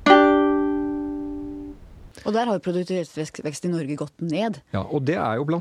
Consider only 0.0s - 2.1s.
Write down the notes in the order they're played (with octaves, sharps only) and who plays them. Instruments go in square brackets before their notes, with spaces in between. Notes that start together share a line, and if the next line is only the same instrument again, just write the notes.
[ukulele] D4 G4